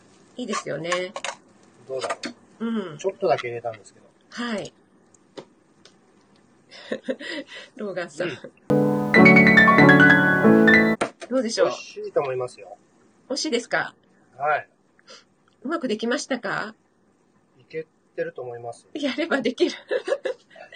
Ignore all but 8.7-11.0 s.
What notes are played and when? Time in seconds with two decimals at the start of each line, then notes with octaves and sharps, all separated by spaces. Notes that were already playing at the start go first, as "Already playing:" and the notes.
Already playing: D3 G#3 B3
9.14 D3 F#3 A3 C#4 B6
9.25 C#7
9.36 C#7
9.47 B6
9.57 A6
9.67 C#6
9.78 D3 F#3 C#4 B6
9.89 G#6
10.00 F#6
10.10 G#6
10.42 E3 A3 C#4
10.67 A6
10.74 B6